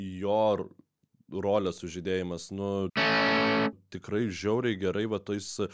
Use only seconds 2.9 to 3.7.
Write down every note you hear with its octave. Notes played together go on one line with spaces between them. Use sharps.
A3 C#4